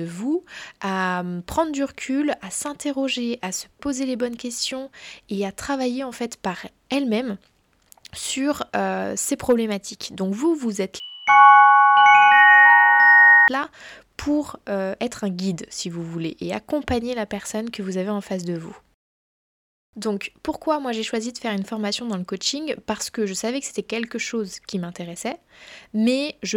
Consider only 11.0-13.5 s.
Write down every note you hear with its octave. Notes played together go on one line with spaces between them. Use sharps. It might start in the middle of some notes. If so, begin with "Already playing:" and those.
Already playing: F#7
G#5 C#6 F#6 C#7
G#5 F#6 F#7
C#7
D#7
C#7
A#6
A#5 F#6
A#6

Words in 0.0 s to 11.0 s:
vous à hum, prendre du recul, à s'interroger, à se poser les bonnes questions et à travailler en fait par elle-même sur euh, ces problématiques. Donc vous, vous êtes